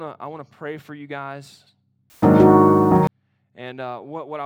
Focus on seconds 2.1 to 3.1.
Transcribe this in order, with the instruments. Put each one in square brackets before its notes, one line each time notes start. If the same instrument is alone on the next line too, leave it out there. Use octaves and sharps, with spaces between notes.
[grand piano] G#2 D#3 F#3 A#3 D4 [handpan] D#4
[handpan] F#4
[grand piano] D#3 F#3